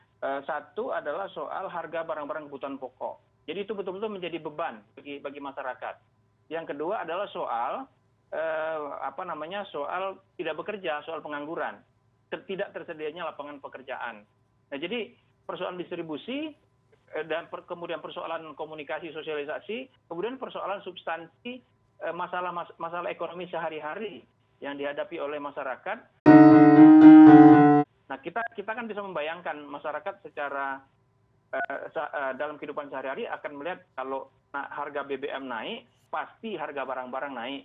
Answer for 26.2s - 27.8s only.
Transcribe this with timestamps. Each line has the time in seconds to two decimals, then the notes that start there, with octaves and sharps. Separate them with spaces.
26.26 D3 D#4
26.51 D3
26.76 D#3
27.01 D#3
27.26 D3
27.52 D3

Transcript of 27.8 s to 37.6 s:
Nah kita kita kan bisa membayangkan masyarakat secara dalam kehidupan sehari hari akan melihat kalau harga bbm naik pasti harga barang barang naik